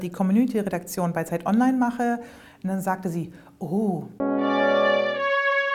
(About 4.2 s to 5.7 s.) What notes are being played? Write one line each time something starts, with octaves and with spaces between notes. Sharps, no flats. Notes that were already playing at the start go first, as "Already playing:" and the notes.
Already playing: B2 G#3 C#4
D5
C#5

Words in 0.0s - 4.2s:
die Community-Redaktion bei Zeit Online mache, dann sagte sie, oh,